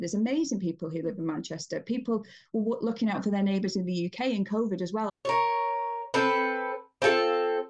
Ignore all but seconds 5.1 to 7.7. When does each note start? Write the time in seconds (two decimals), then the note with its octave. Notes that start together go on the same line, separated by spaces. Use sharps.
5.25 A#4 C#5
6.14 C4 A4 B4
7.02 C4 F4 G#4 A4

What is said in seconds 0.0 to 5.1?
There's amazing people who live in Manchester. People were looking out for their neighbours in the UK in COVID as well.